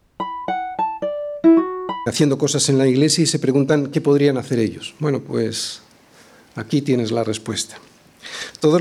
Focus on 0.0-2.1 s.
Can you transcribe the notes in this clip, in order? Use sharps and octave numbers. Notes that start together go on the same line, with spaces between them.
B5
F#5
A5
D5
E4
F#4
B5